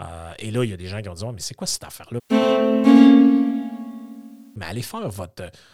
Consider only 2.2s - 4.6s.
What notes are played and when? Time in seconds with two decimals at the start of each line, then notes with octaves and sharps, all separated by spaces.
2.31 A3 C4
2.85 A#3 C#4